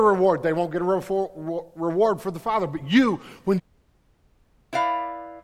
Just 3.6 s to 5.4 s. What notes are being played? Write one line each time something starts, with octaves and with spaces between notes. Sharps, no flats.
E4 B4 D5 F5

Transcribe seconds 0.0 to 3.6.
reward. They won't get a reward for the Father. But you, when